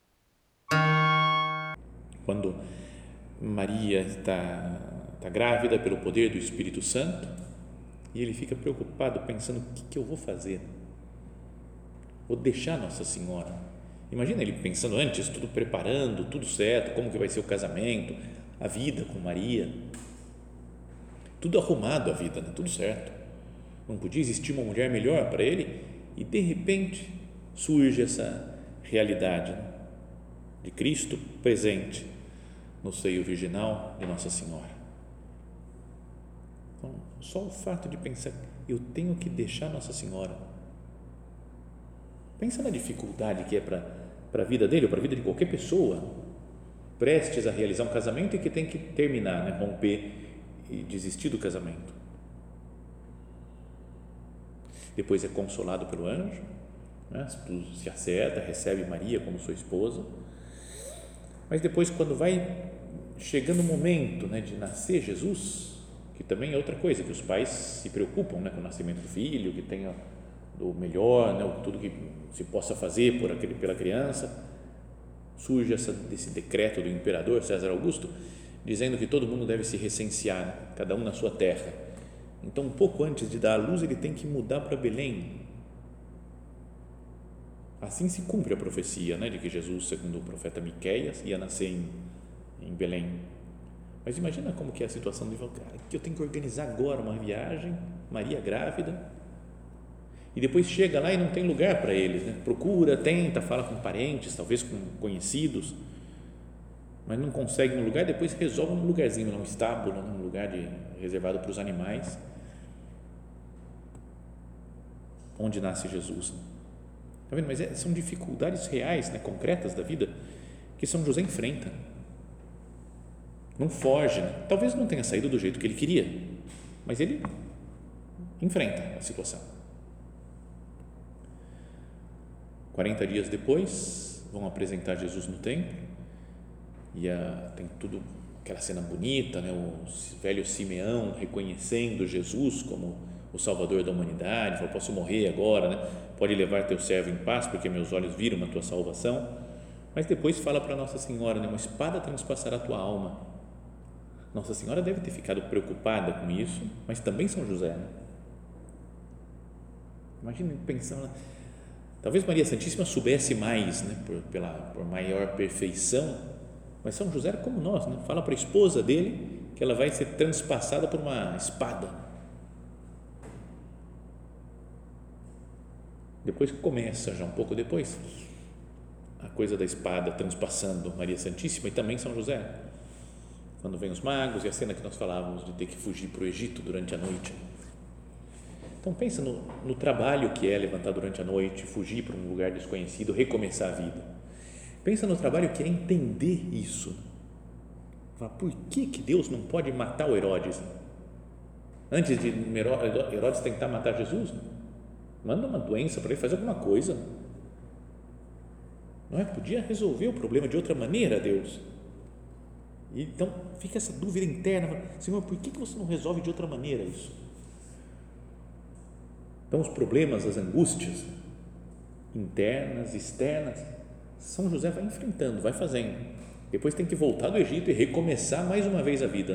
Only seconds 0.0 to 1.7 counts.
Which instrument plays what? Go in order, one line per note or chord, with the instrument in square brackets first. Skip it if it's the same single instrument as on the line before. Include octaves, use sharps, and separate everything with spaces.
[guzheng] D#3 [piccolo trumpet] C#6